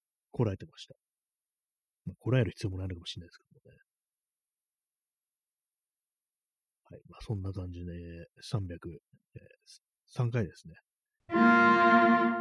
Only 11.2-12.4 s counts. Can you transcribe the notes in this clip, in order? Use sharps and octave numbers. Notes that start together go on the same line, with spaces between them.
A#3 F4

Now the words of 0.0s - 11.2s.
こらえてました。まあ、こらえる必要もないのかもしれないですけどもね。はい。まあ、そんな感じで、303回ですね。